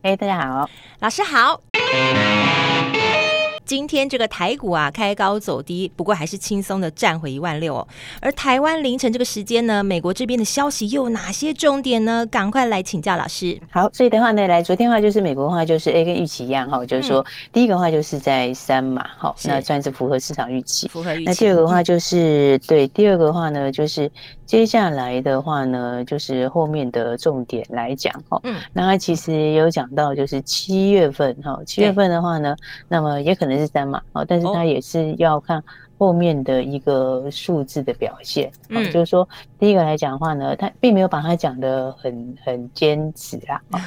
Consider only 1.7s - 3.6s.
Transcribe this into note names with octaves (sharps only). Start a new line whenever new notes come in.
A4 B4
C3 C5
G#2
C#3 E3
F#2 A4
D#5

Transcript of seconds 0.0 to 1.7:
哎，大家好，老师好。